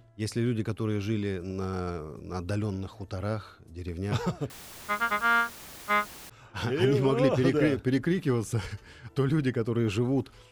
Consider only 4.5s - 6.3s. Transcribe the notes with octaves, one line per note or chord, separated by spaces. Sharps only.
G#3
A#3
G#3
A#3
G#3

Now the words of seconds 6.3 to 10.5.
они могли перекрикиваться, то люди, которые живут